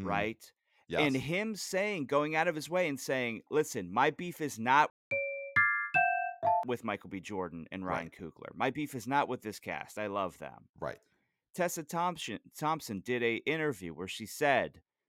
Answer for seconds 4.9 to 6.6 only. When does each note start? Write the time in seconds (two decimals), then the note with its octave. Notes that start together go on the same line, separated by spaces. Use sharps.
5.11 C#5 D7
5.56 D6 F6 G#6 A6 C7
5.94 F5 F#5 G6 E7
6.43 E5 F5 A5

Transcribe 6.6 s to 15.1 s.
with Michael B. Jordan and Ryan Right. My beef is not with this cast. I love them. right. Tessa Thompson Thompson did a interview where she said